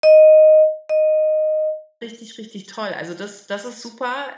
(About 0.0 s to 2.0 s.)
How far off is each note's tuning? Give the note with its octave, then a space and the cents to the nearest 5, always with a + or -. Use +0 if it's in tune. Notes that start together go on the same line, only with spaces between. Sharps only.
D#5 -5
D#5 -10